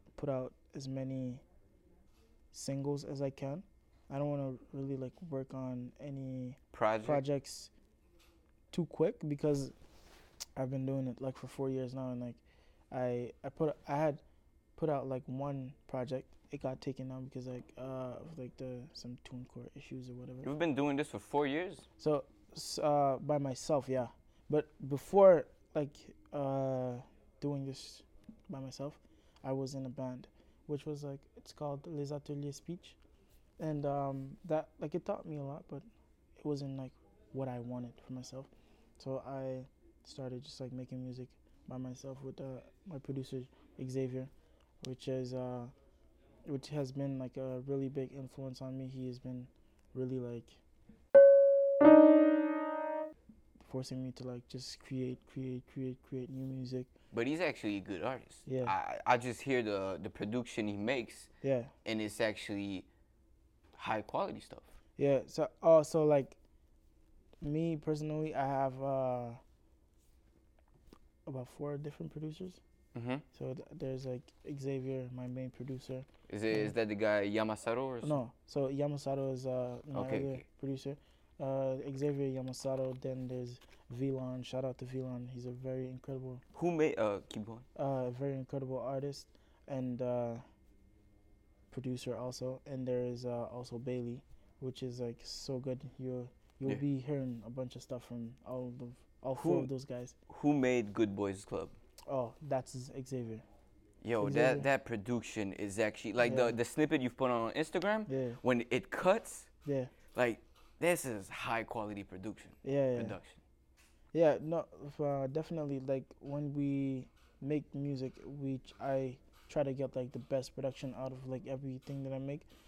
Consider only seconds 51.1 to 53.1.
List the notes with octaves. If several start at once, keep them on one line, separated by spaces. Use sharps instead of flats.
C#5
D4 D#4